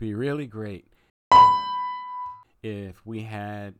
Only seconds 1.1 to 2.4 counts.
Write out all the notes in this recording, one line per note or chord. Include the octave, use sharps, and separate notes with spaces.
B5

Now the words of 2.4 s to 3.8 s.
if we had,